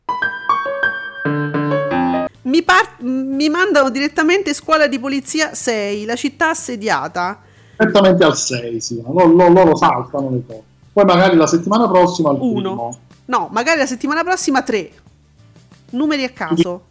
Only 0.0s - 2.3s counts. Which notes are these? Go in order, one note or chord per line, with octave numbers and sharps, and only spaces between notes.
B5
G6
C#6
C#5
G6
D3
D3
C#5
F2
D#5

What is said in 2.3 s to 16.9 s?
mi, par- mi mandano direttamente Scuola di Polizia 6, la città assediata. Direttamente al 6, sì, ma lo- lo- loro saltano le cose. Poi magari la settimana prossima al Uno. primo. No, magari la settimana prossima 3. Numeri a caso.